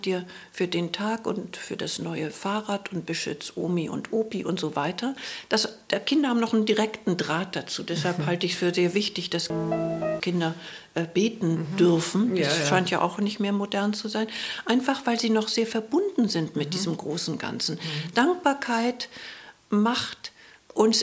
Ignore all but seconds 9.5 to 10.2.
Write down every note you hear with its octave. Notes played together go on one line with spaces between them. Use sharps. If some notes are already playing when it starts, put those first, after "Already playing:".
Already playing: E3 A3 E4 D#5
E5
D#5